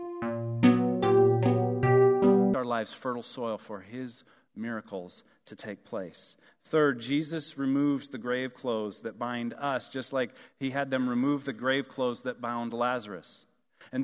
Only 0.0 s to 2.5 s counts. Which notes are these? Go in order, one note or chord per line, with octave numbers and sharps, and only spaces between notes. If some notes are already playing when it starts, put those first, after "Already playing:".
Already playing: F4
A#2
F#3 B3
A#2 G4
F#3 B3
B2 G4
G3 B3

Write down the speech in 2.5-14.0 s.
our lives fertile soil for His miracles to take place. Third, Jesus removes the grave clothes that bind us, just like He had them remove the grave clothes that bound Lazarus. And